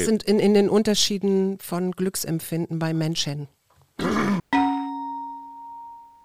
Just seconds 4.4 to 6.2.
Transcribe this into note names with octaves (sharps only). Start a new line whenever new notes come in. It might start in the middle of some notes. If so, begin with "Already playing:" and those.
C#4 F#5 A#5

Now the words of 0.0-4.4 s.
sind in, in den Unterschieden von Glücksempfinden bei Menschen.